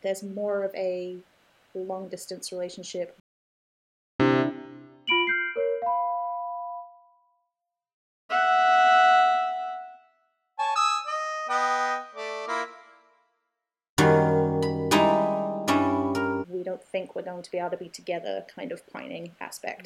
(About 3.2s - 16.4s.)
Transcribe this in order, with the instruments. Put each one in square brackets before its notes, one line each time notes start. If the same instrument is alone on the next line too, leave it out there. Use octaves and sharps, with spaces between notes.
[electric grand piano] C3 [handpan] D4 E4
[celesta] F4 B5 D7 F#7
F6 G6 C7
A#4 C#5
F5 B5
[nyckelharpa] E5 F#5
[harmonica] C#5 G#5 A5
G#5 D#6 E6
D#5
B3 D#5 G5
A3 D5
A#3 E4 F4
[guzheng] F#2 D#3 F#3 G3
B5
G3 G#3 D#4 E4
G2 G3 C#4 E4
A#4